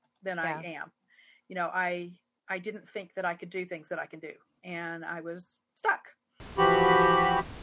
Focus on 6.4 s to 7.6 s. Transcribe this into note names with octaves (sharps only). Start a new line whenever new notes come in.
E3 F3 F#4 G4 B5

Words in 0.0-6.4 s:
than yeah. i am. You know i i didn't think that i could do things that i can do and i was stuck.